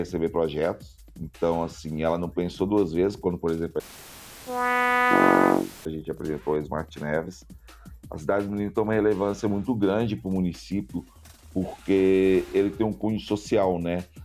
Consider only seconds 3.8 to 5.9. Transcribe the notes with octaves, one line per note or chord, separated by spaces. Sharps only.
B3
F#1